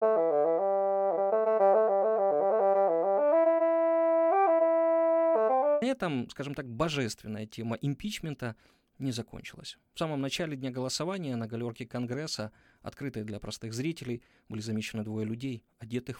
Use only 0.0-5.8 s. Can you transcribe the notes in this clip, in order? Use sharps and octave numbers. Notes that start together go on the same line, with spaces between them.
A3
E3
D3
E3
G3
E3
G3
A3
A3
G3
A3
G3
A3
G3
D3
G3
A3
G3
G3
E3
G3
D4
E4
E4
E4
G4
E4
E4
A3
C4
D4